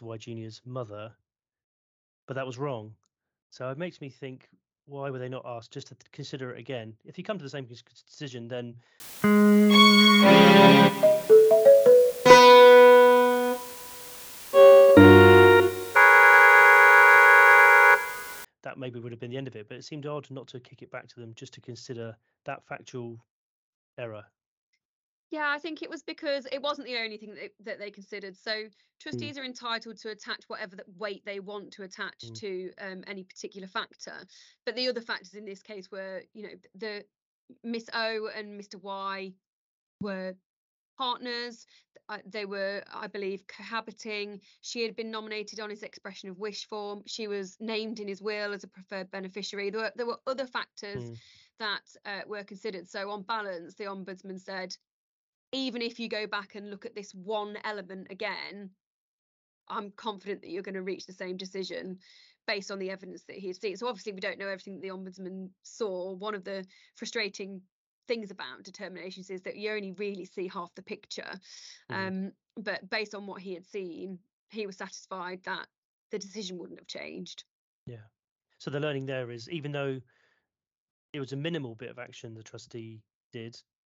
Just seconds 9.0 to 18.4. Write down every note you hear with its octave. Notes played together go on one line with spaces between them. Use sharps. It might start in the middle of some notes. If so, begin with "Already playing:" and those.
G#3
C#6
C#3 F3 G3
D#5
A4
E5
C#5
B4
B3 B4
G4 C#5
G2 F4 F#4 A#4
G#4 A#4 B4 C#5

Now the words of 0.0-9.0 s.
Y Jr.'s mother, but that was wrong. So it makes me think, why were they not asked just to consider it again? If you come to the same decision, then